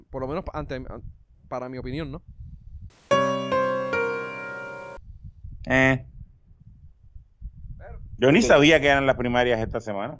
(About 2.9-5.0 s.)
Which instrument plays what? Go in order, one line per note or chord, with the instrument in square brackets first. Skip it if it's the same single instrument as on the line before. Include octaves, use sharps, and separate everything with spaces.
[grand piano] C3 G3 C#5
C5
A#4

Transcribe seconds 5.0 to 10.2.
Eh. Yo ni sabía que eran las primarias esta semana.